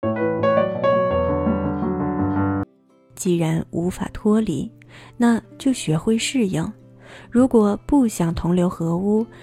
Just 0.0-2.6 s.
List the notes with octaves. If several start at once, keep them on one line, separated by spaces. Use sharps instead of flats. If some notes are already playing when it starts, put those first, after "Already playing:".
A2 C#5
B4
E3
A2 C#5
F#3 D5
B2
C#5
F#3
E2 C#5
D3
G3
D3
F#3
D3
G2
G2